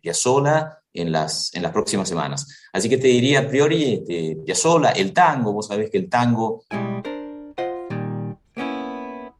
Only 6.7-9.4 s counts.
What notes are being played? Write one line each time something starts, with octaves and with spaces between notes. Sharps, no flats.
B2 G3 G#3 E4 G#5
D4 A#4 C5
F4 C5 D#5 F#5
A#2 D#3 G3
A#3 B3 C#4 E4